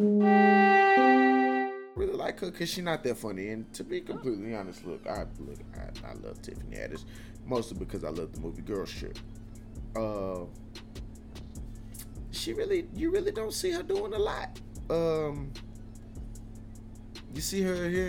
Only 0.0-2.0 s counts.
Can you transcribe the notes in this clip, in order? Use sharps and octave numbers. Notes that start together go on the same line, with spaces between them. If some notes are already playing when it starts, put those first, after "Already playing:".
Already playing: G#3
G4
C4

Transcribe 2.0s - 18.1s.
really like her because she's not that funny. And to be completely honest, look, I look, I, I love Tiffany Haddish, mostly because I love the movie Girl Trip. Uh, she really, you really don't see her doing a lot. Um, you see her here